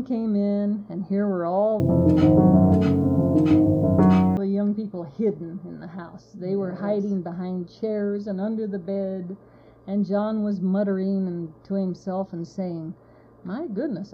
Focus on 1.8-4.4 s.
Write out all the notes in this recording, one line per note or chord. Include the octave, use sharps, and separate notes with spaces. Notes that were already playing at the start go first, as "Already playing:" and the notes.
Already playing: F#1 C3 E3
F2
D#3
G#1
F#3
F#2
A3
C#3
C4
F3
D#3
G#1
G#1
F#2
F#3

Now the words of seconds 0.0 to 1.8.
came in, and here were all